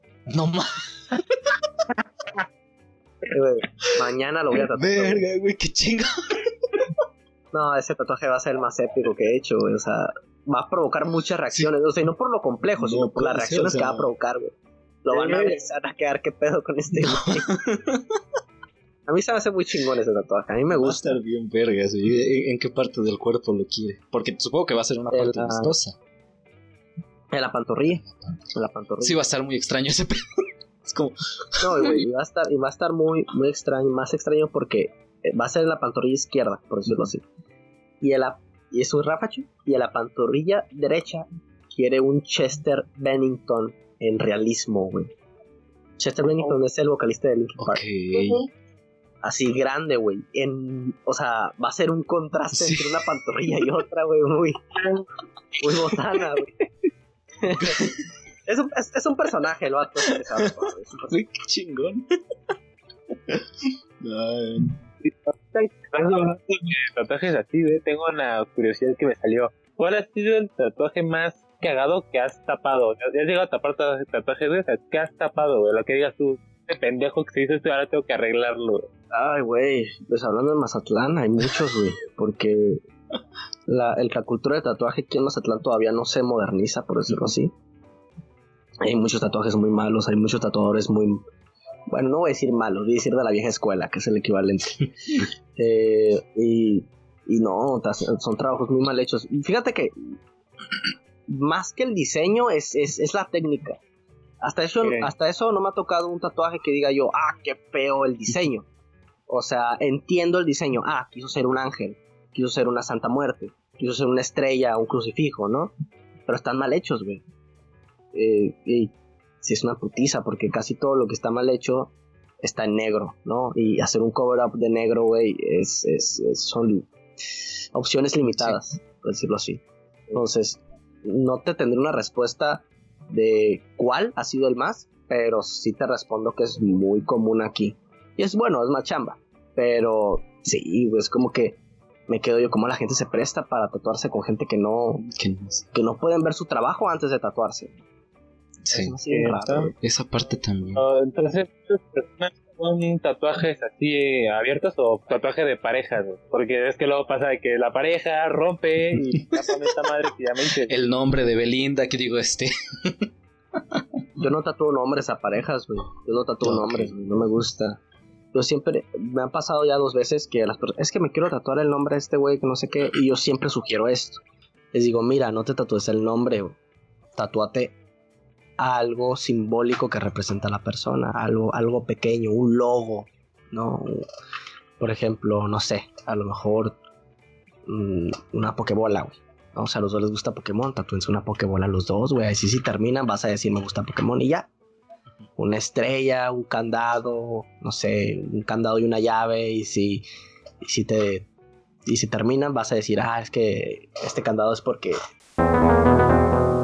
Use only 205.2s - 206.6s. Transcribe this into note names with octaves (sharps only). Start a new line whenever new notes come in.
E2 C4
B3
E2
A#3
B2 B3
B3
E2 C4
B2